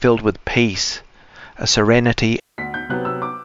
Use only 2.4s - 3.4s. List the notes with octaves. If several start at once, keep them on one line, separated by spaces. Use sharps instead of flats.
D2 B6
G6
C3 F#3 B3 F#6
E6
D6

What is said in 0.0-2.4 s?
filled with peace, a serenity